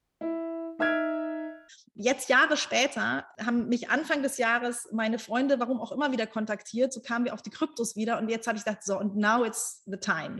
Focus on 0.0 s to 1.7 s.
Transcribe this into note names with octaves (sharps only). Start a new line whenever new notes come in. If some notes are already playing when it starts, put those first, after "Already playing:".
E4
D#4 E5 F6 G#6 D7